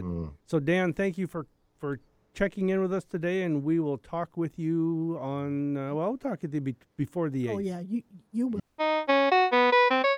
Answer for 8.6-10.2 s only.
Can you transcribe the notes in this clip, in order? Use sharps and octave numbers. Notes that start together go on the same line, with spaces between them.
D#4
C#4
F#4
B3
B4
C4
C#5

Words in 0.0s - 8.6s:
Mhm. So Dan, thank you for for checking in with us today, and we will talk with you on. Uh, well, we'll talk with you be, before the eighth. Oh yeah, you you will.